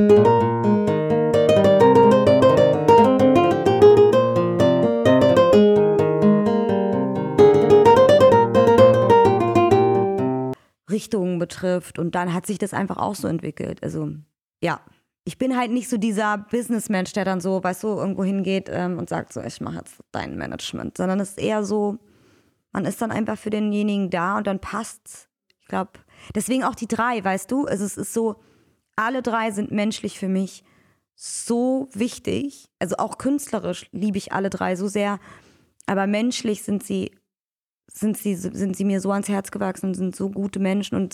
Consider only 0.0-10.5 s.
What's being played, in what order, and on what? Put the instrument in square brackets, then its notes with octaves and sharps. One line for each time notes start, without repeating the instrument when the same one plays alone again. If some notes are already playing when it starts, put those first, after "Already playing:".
Already playing: [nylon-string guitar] G#3
G#4
A#2
A#4
A#2
G#3
D#3
A#3
D#3 D5
D#5
G3
D5
C3 A#4
A#4
G#3
C5
C3 D5
C5
D#3
D5
D3
A#4
G#3 A#3
C4
D3 C4
F4
F3
G4
A#2 G4
G#4
A#3
G#4
A#2 C5
F3
C3 D5
A#3
C3 D#5
D5
F3
C5
G#3 G#4
D#3
D#3
G#3
A#3
G3
C3
D#3
D3 G#4
G#4
A#3
G#4
D3 A#4
C5
G3 D5
C5
A#2 A#4
A#3 C5
A#4
A#2 C5
C5
G3
A#4
A#2 G4
F4
A#3
F4
A#2 G4
G3
C3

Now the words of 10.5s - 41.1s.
Richtungen betrifft. Und dann hat sich das einfach auch so entwickelt. Also ja, ich bin halt nicht so dieser Businessmensch, der dann so, weißt du, irgendwo hingeht ähm, und sagt so, ich mache jetzt dein Management, sondern es ist eher so, man ist dann einfach für denjenigen da und dann passt's. Ich glaube, deswegen auch die drei, weißt du? Also es ist so, alle drei sind menschlich für mich so wichtig. Also auch künstlerisch liebe ich alle drei so sehr. Aber menschlich sind sie, sind sie, sind sie mir so ans Herz gewachsen und sind so gute Menschen und